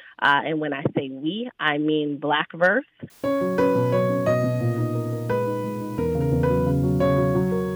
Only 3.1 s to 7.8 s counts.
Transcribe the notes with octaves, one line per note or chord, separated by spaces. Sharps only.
C#4 C#5
F#3
C#4 B4
B2
F#3 C#5
C#4
B2 D#5
B2
A#2
D#4
A#4
A#4
G#3 B4
D#4
G#3
D#4
E2 A#4
C#3
A#4
E2
B4
F#3
C#3
F#3
C#3 C#5
F#3
F#3
A#4